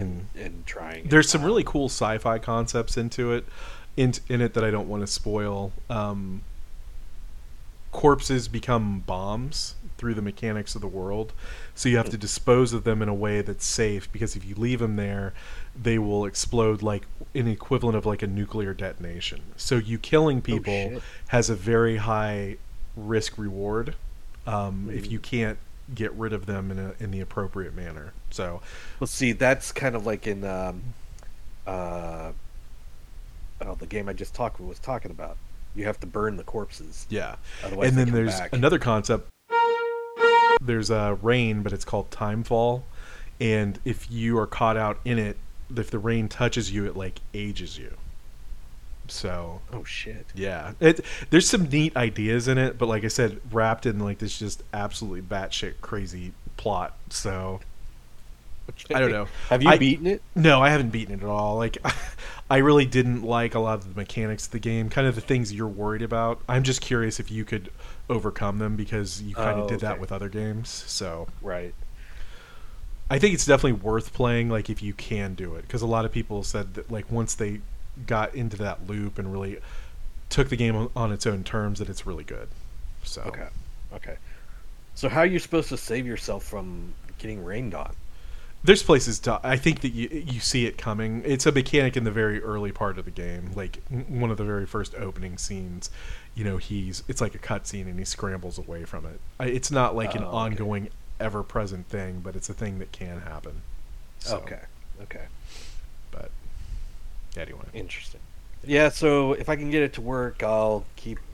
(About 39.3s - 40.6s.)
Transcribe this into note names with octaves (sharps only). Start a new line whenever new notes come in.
A#4
A#4